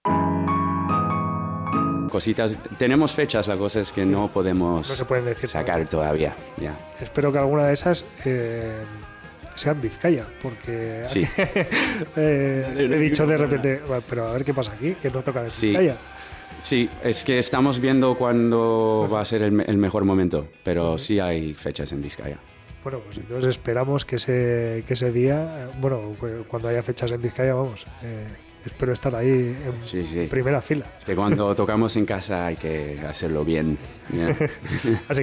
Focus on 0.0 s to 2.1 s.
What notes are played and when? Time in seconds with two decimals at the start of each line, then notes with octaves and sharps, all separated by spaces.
0.05 F#2 E3 G#3 B5
0.48 C#6
0.89 G#2 E3 G#3 B3 D#6
1.10 C#6
1.67 C#6
1.73 F#2 C#3 E3 A3 D#6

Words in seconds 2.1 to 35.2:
cositas. Tenemos fechas, la cosa es que no podemos No se pueden decir sacar todavía. Ya. Espero que alguna de esas eh, sea en Vizcaya, porque Sí. eh, he dicho de repente, "Bueno, pero a ver qué pasa aquí, que no toca en Sí. Vizcaya. Sí, es que estamos viendo cuándo va a ser el, me- el mejor momento, pero sí hay fechas en Vizcaya. Bueno, pues entonces esperamos que ese, que ese día, eh, bueno, cu- cuando haya fechas en Vizcaya, vamos, eh, espero estar ahí en Sí, sí. primera fila. Es que cuando tocamos en casa hay que hacerlo bien. Así